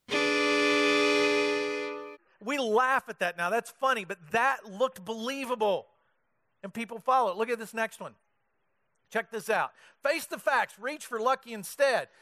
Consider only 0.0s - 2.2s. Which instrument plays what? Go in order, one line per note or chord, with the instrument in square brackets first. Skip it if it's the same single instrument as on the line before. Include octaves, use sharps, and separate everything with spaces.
[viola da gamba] D4 G#4 B4